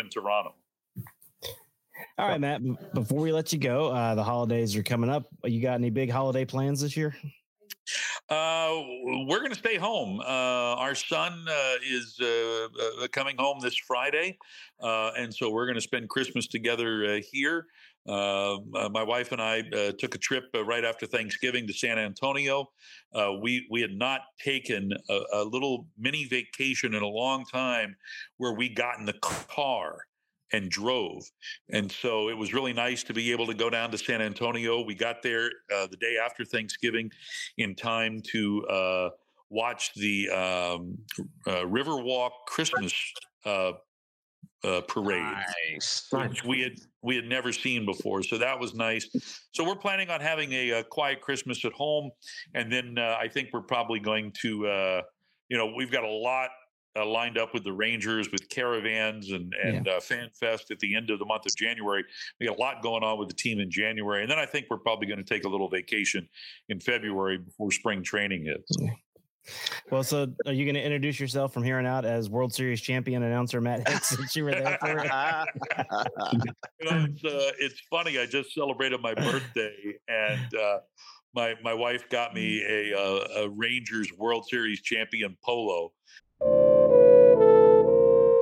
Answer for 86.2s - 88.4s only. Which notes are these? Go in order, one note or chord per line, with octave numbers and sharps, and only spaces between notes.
D2 C3 E3 A3 C5 D5
B4 C#5
A4 B4
A#4 C5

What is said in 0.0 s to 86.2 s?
in Toronto. All right, Matt. Before we let you go, uh, the holidays are coming up. You got any big holiday plans this year? Uh, we're going to stay home. Uh, our son uh, is uh, uh, coming home this Friday, uh, and so we're going to spend Christmas together uh, here. Uh, uh, my wife and I uh, took a trip uh, right after Thanksgiving to San Antonio. We we had not taken a, a little mini vacation in a long time, where we got in the car and drove. And so it was really nice to be able to go down to San Antonio. We got there uh, the day after Thanksgiving in time to uh, watch the um, uh, Riverwalk Christmas uh, uh, parade, nice. which we had we had never seen before. So that was nice. So we're planning on having a, a quiet Christmas at home, and then uh, I think we're probably going to, uh, you know, we've got a lot uh, lined up with the Rangers with caravans and and uh, Fan Fest at the end of the month of January. We got a lot going on with the team in January, and then I think we're probably going to take a little vacation in February before spring training hits. Well, so are you going to introduce yourself from here on out as World Series champion announcer Matt Hicks since you were there for it? You know, it's uh, it's funny. I just celebrated my birthday, and uh, my my wife got me a, uh, a Rangers World Series champion polo,